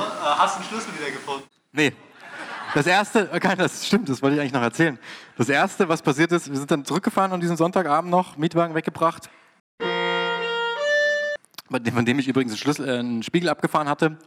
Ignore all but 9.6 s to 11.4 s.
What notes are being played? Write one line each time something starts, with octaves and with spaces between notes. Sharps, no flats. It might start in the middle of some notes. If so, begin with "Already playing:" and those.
F3 A#4
A#4
D5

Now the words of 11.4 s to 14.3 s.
von dem ich übrigens einen, Schlüssel, äh, einen Spiegel abgefahren hatte.